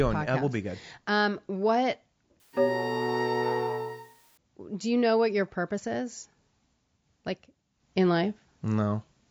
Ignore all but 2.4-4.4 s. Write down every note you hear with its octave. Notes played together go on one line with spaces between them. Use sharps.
B2 B3 G4 A4 C#5 A#5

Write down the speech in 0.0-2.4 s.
won't. Uh, we'll be good. Um, what